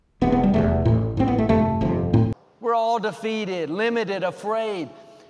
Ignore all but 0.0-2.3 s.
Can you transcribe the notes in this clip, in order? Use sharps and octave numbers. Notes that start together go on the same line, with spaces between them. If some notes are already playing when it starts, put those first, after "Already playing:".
E1 E2 C3 B3
B3
G3
E1 E2 C3 A3
A1 A2
A1 A2 C4
B3
A3
G1 F2 C3 A3
G1 F2 C3
A2 C4